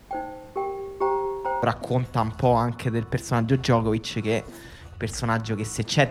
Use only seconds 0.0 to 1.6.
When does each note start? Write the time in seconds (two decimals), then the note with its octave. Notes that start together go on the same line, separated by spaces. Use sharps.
0.11 D#4 C5 G5
0.56 G4 A#4 G5
1.00 G4 C5 G5 A#5
1.45 C5 G5 A#5